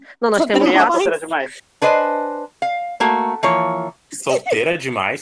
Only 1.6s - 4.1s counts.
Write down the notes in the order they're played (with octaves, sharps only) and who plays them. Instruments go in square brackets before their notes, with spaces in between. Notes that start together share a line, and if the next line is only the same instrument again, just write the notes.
[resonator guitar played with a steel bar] D4 B4 C5 D#5 G#5
F5
A3 A#3 F#4
E3 F3 A#3 C#5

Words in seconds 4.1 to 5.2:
Solteira demais?